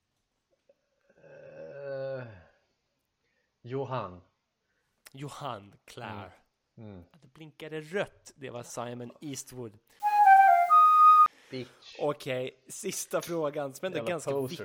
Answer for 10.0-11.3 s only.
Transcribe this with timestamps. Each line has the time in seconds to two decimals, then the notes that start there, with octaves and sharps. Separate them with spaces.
10.03 G#5
10.25 G5
10.37 G5
10.48 F5
10.70 D#6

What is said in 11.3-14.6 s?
Okej, okay, sista frågan som ändå är ganska poser.